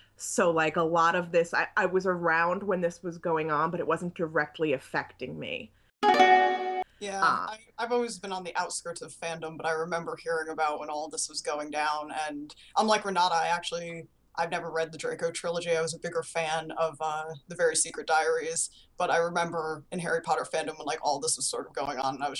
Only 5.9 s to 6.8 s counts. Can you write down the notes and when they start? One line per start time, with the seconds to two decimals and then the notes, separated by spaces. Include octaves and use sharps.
6.03 G#4
6.08 F#4
6.14 D5
6.19 F#4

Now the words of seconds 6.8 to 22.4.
Yeah, Ah. I, I've always been on the outskirts of fandom, but I remember hearing about when all this was going down. And unlike Renata, I actually I've never read the Draco trilogy. I was a bigger fan of uh, the Very Secret Diaries, but I remember in Harry Potter fandom when like all this was sort of going on, and I was